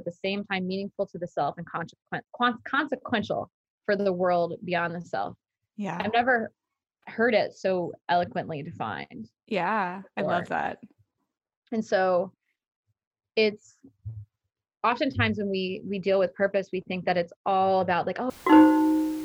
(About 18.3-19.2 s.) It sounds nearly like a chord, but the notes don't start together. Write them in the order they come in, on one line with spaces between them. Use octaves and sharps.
F#4 D#4 C5